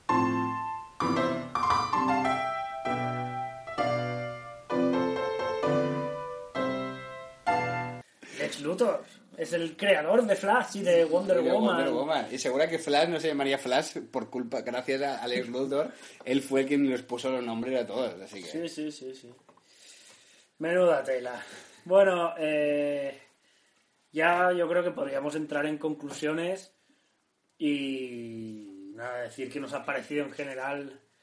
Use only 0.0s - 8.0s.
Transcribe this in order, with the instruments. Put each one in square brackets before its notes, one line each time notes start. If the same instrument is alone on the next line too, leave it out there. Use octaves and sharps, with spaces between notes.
[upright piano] A2 F3 C4 A5 C6
F2 C3 E3 B3 D4 B5 D6
C5 E5
D6
C6
B5 D6
C3 G3 D4 A5 C6
F5 A5
E5 G5
B2 B3 D4 E5 G5
E5
B2 B3 D4 D5 F5
C3 F3 C4 B4 D5
A4 C5
A4 C5
A4 C5
E2 D3 F3 C4 B4 D5
C3 G3 C4 C5 E5
E2 B2 B3 D4 F5 A5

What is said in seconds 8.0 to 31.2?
Lex Luthor es el creador de Flash y de Wonder, De Woman. Wonder Woman. Y segura que Flash no se llamaría Flash por culpa, gracias a Alex Luthor. Él fue quien les puso los nombres a todos, así que... Sí, sí, sí, sí. Menuda tela. Bueno, eh, ya yo creo que podríamos entrar en conclusiones y nada, decir que nos ha parecido en general